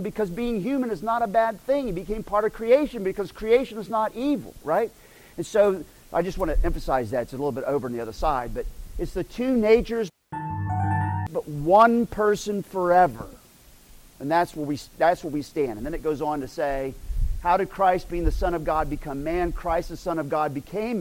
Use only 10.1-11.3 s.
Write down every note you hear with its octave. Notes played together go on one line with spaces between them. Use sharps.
D#3 A5
G2
G2 F#5
D#3 G5
A5
D#3 A#5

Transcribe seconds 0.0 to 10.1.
because being human is not a bad thing. He became part of creation because creation is not evil, right? And so I just want to emphasize that. It's a little bit over on the other side, but it's the two natures,